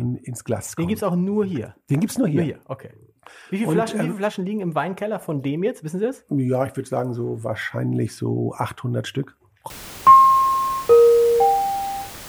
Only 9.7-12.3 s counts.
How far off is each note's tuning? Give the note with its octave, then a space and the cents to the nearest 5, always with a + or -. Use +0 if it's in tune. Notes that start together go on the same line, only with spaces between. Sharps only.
C6 +35
A#4 +10
G5 +15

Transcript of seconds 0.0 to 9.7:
Ihnen ins Glas kommen. Den gibt's auch nur hier? Den gibt's nur hier. Nur hier, okay. Wie viele, Flaschen, ähm, wie viele Flaschen liegen im Weinkeller von dem jetzt? Wissen Sie das? Ja, ich würde sagen so wahrscheinlich so 800 Stück.